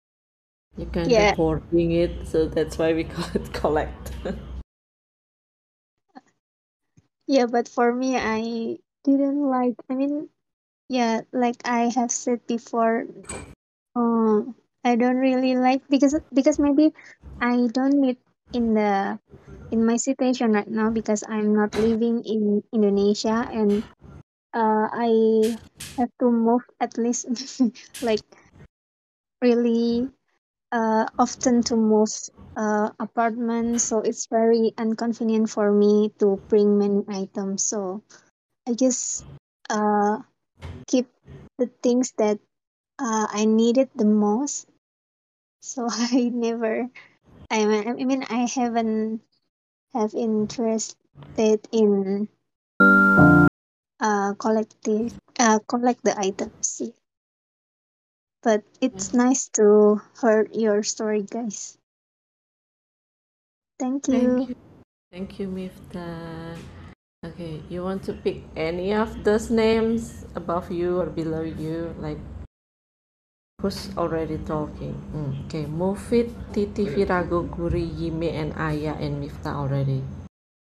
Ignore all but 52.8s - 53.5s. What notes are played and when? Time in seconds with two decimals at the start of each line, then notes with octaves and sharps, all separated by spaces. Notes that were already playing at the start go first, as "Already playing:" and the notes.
Already playing: G3 B3 D4 F6
53.17 F2 D3 F3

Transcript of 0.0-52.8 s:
you can yeah. of hoarding it, so that's why we call it collect. yeah. But for me, I didn't like. I mean, yeah, like I have said before, um, I don't really like because because maybe I don't need in the in my situation right now because I'm not living in Indonesia and uh I have to move at least like really uh, often to move uh, apartments, so it's very inconvenient for me to bring many items. So I just uh, keep the things that uh, I needed the most. So I never, I mean, I mean, I haven't have interested in